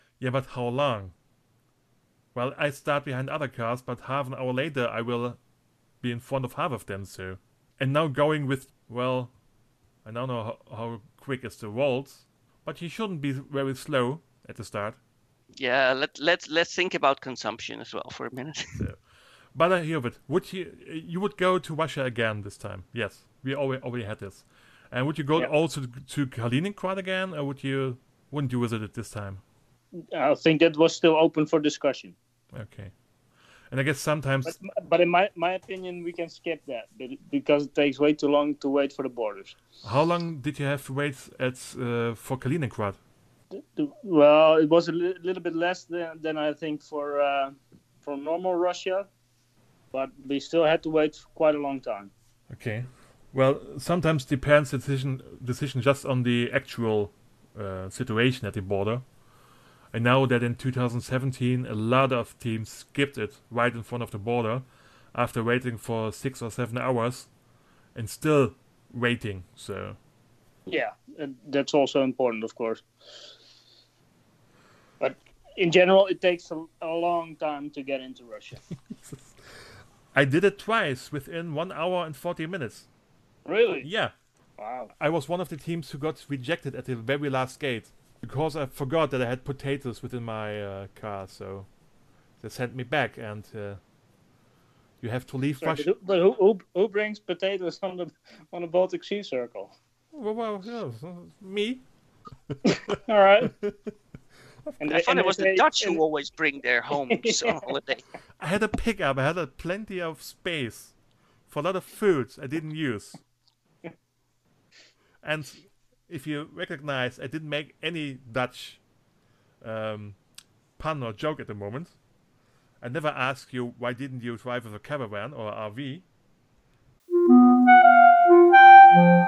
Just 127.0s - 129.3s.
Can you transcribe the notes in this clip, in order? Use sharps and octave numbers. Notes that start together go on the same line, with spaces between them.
F4
B3
F#5
F5
F4
G5
F3